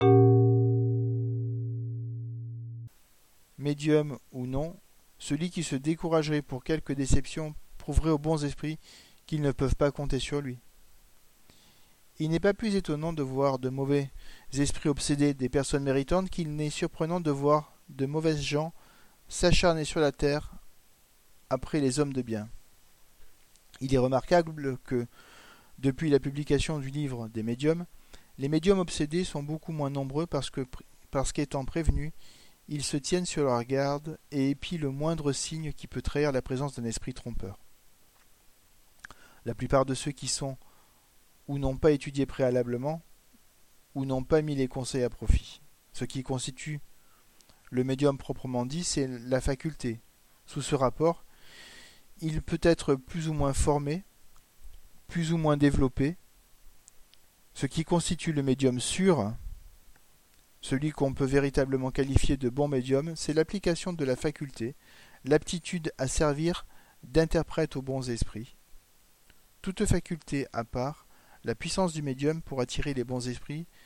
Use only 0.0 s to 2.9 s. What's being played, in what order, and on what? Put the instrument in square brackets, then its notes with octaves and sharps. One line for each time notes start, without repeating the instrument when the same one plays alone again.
[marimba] A#2 C#4 G4 F#5